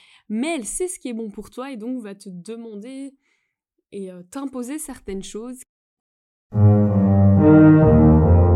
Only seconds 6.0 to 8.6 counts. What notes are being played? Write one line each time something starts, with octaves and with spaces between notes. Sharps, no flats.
G#2
G2
D#3
D#2
F2